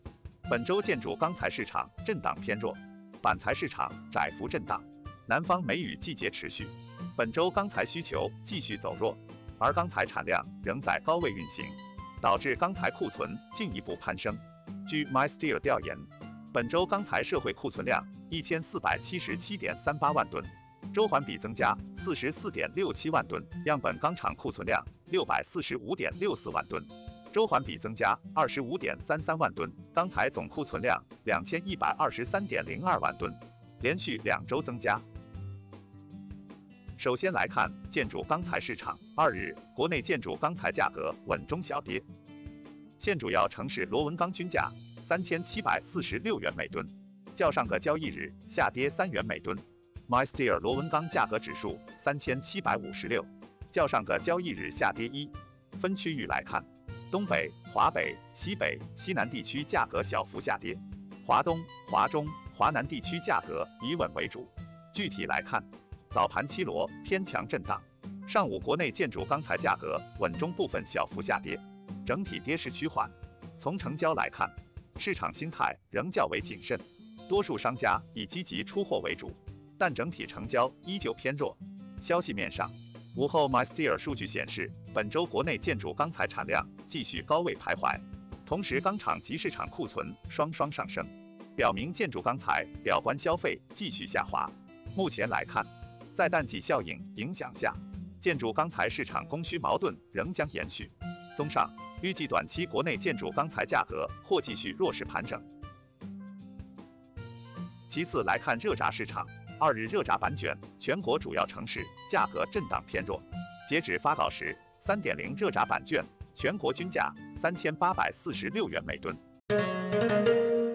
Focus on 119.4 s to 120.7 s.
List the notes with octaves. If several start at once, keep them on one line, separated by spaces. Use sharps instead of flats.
G#3
F#3
G#3
A#3
G#3
A#3